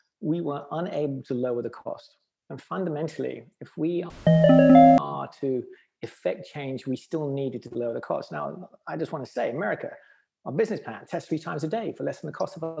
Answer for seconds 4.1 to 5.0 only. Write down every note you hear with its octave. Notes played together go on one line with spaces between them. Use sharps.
E3 D#5
D5
C4
C#5
C4
F5